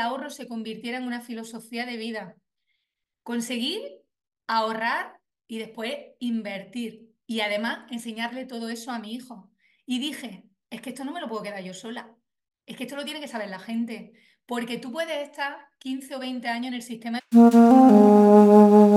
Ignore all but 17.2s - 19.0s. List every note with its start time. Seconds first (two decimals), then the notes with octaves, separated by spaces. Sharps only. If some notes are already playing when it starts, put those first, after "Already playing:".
17.33 A#3
17.52 A#3
17.71 C4
17.89 G#3